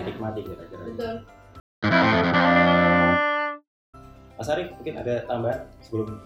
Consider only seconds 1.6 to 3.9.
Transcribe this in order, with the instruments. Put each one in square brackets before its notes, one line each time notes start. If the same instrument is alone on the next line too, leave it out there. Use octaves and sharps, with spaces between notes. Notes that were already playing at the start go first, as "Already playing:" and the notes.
[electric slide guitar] G#2
[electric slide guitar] F2 [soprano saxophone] E4
[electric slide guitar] A2 [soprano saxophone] C4
[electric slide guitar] F2 [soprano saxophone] A3
[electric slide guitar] F2
[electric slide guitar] F2 [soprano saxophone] D4
[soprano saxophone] C4
D4
D4
D4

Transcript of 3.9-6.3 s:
Mas Arif mungkin ada tambahan sebelum